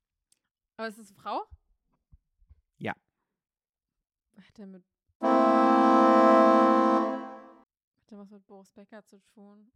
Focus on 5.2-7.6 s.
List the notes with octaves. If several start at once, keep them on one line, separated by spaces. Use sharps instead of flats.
A3 A#3 C4 E4